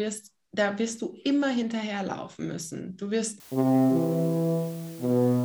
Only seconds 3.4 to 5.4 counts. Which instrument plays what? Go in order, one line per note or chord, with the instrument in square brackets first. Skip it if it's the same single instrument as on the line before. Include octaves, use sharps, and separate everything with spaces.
[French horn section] C3
E3
B2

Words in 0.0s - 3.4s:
wirst, da wirst du immer hinterherlaufen müssen. Du wirst